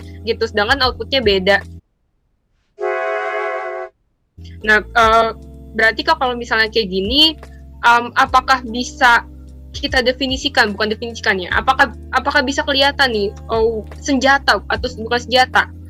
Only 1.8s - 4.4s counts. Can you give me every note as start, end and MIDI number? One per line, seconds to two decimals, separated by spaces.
2.80 3.84 66
2.80 3.84 68
2.80 3.84 72
2.80 3.84 76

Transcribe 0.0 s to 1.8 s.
gitu sedangkan outputnya beda